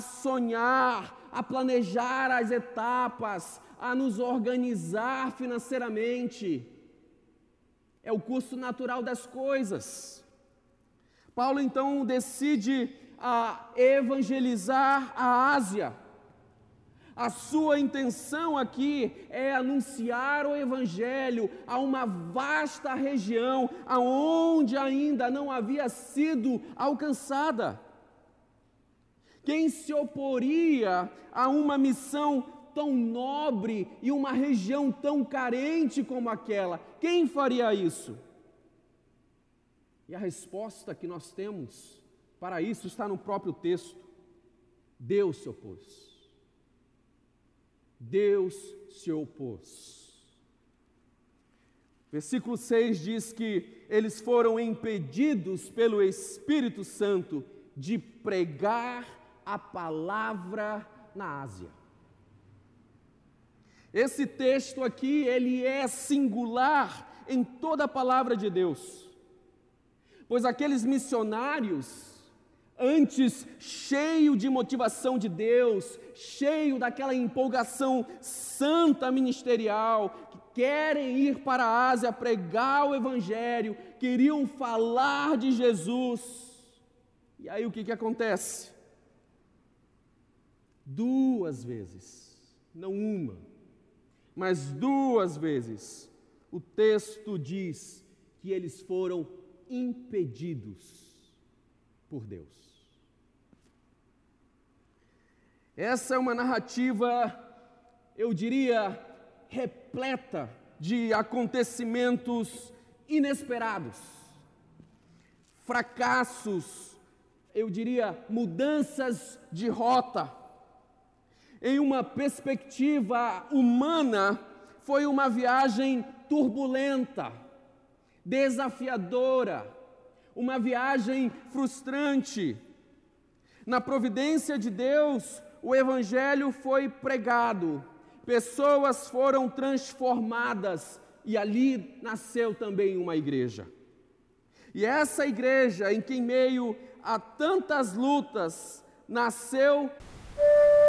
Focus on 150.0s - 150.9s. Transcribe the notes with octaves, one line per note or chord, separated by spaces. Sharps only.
D5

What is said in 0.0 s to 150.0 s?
sonhar, a planejar as etapas, a nos organizar financeiramente. É o curso natural das coisas. Paulo então decide a evangelizar a Ásia. A sua intenção aqui é anunciar o Evangelho a uma vasta região aonde ainda não havia sido alcançada. Quem se oporia a uma missão tão nobre e uma região tão carente como aquela? Quem faria isso? E a resposta que nós temos para isso está no próprio texto. Deus se opôs. Deus se opôs. Versículo 6 diz que eles foram impedidos pelo Espírito Santo de pregar a palavra na Ásia. Esse texto aqui, ele é singular em toda a palavra de Deus. Pois aqueles missionários antes cheio de motivação de Deus, cheio daquela empolgação santa ministerial, que querem ir para a Ásia pregar o Evangelho, queriam falar de Jesus. E aí o que, que acontece? Duas vezes, não uma, mas duas vezes, o texto diz que eles foram impedidos por Deus. Essa é uma narrativa, eu diria, repleta de acontecimentos inesperados, fracassos, eu diria, mudanças de rota. Em uma perspectiva humana, foi uma viagem turbulenta, desafiadora, uma viagem frustrante. Na providência de Deus, o Evangelho foi pregado, pessoas foram transformadas e ali nasceu também uma igreja. E essa igreja, em que em meio a tantas lutas, nasceu